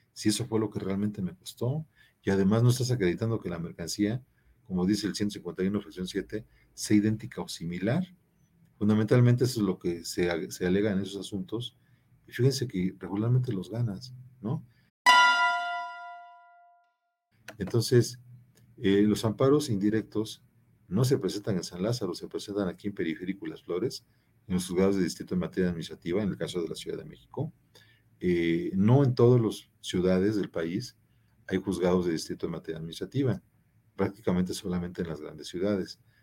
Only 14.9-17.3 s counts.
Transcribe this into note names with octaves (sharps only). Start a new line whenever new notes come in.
F5 B5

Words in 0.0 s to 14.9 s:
si eso fue lo que realmente me costó. Y además no estás acreditando que la mercancía, como dice el 151 fracción 7, sea idéntica o similar Fundamentalmente eso es lo que se, alega en esos asuntos y fíjense que regularmente los ganas, ¿no?